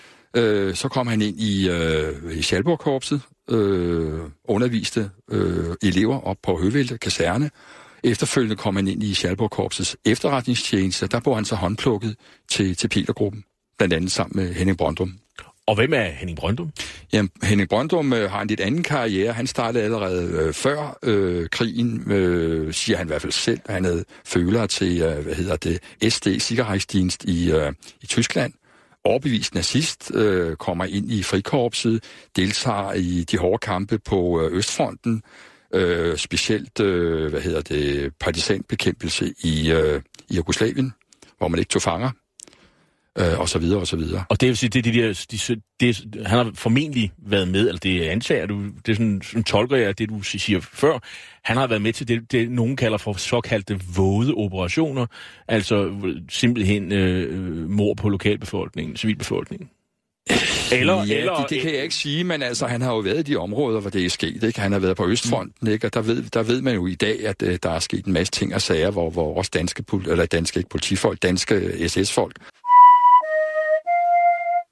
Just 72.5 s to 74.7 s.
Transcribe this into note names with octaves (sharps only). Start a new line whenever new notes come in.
B5
D#5
F5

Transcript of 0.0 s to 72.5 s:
Øh, så kom han ind i, øh, i Schalburg-korpset, øh, underviste øh, elever op på Høvelte Kaserne. Efterfølgende kom han ind i Schalburg-korpsets efterretningstjeneste. Der blev han så håndplukket til, til Petergruppen, blandt andet sammen med Henning Brøndum. Og hvem er Henning Brøndum? Jamen, Henning Brøndum øh, har en lidt anden karriere. Han startede allerede øh, før øh, krigen, øh, siger han i hvert fald selv. Han havde føler til, øh, hvad hedder det, SD, Sikkerhedsdienst i, øh, i Tyskland overbevist nazist, øh, kommer ind i frikorpset, deltager i de hårde kampe på øh, Østfronten, øh, specielt, øh, hvad hedder det, partisanbekæmpelse i, øh, i Jugoslavien, hvor man ikke tog fanger, øh, og så videre, og så videre. Og det vil sige, det, det, de, de, det, han har formentlig været med, eller det antager du, det er sådan, sådan tolker jeg det, du siger før, han har været med til det, det nogen kalder for såkaldte våde operationer, altså simpelthen øh, mor på lokalbefolkningen, civilbefolkningen. Eller, ja, eller, det, det kan jeg ikke sige, men altså, han har jo været i de områder, hvor det er sket. Ikke? Han har været på Østfronten, ikke? og der ved, der ved man jo i dag, at uh, der er sket en masse ting og sager, hvor, hvor også danske, eller danske ikke politifolk, danske SS-folk